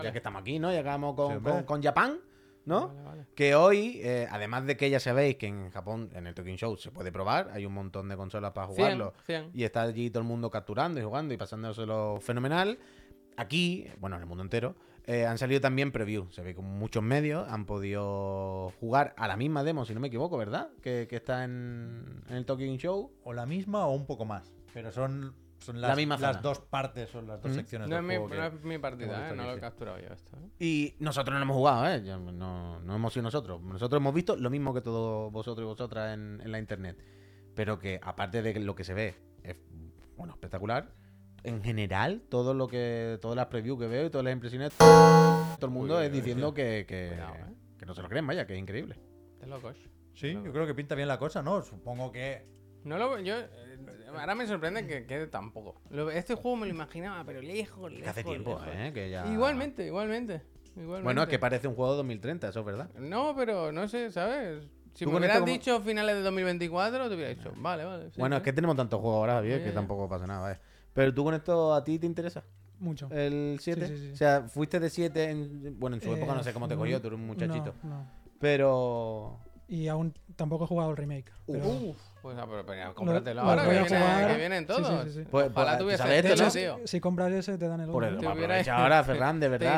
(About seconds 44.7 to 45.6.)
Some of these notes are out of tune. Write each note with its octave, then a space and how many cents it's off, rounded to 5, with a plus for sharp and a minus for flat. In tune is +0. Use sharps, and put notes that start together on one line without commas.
E3 +0 C#4 +0 A#4 +0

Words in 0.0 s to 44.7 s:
Ya que estamos aquí, ¿no? Ya acabamos Sí, con, con, con Japón, ¿no? Vale, vale. Que hoy, eh, además de que ya sabéis que en Japón, en el Tokyo Show, se puede probar, hay un montón de consolas para jugarlo. cien. Y está allí todo el mundo capturando y jugando y pasándoselo fenomenal. Aquí, bueno, en el mundo entero, eh, han salido también preview. Se ve con muchos medios han podido jugar a la misma demo, si no me equivoco, ¿verdad? Que, que está en, en el Game Show. O la misma o un poco más. Pero son, son las, La misma las zona. dos partes, son las dos secciones No es, del mi, juego que- no es mi que partida, ¿eh? No lo he capturado yo esto. ¿eh? Y nosotros no lo hemos jugado, ¿eh? No hemos sido nosotros. Nosotros hemos visto lo mismo que todos vosotros y vosotras en, en la internet. Pero que aparte de lo que se ve, es bueno, espectacular. En general, todo lo que, todas las previews que veo y todas las impresiones de